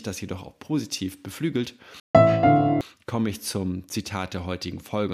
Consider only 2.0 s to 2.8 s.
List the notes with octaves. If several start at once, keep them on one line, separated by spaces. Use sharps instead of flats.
A1 E5
D3 F5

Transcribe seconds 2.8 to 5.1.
komme ich zum Zitat der heutigen Folge.